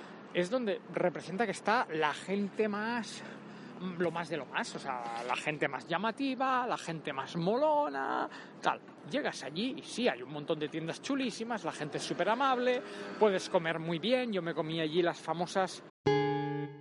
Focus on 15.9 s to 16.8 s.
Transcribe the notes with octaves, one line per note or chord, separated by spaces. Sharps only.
D3 G#4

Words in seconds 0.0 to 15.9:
es donde representa que está la gente más lo más de lo más, o sea, la gente más llamativa, la gente más molona, tal. Llegas allí y sí, hay un montón de tiendas chulísimas, la gente es súper amable, puedes comer muy bien, yo me comí allí las famosas